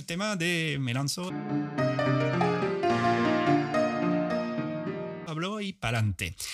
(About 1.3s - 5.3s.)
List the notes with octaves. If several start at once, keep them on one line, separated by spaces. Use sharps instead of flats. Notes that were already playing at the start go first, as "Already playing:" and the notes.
Already playing: D3 F3 G#3
D3
C3 D#5
D5
C3
A#4
F3
G#4
G3 G4
F4
A#2
F4
A#3
D#4
D3 F4
A#3 D#5
F3
A#3 D#5
D#3
G3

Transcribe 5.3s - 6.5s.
hablo y para adelante.